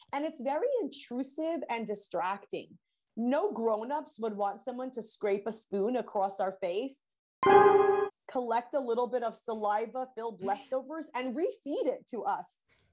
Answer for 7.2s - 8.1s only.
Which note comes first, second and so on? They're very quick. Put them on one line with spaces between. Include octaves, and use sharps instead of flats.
C6 G4 G#5 G#4